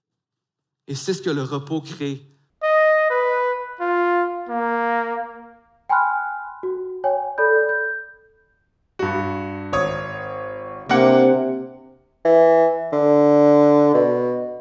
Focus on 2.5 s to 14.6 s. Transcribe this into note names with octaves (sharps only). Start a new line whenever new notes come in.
D#5
B4
F4
A#3
G5 G#5 B5 C6 F6 F#6
F#4
C#5 G5 G#5
A4 D5 B5 G6
G6
G2 F#4
G#1 C#5 D#6
C3 A#3 D4 F#5
E3
D3
B2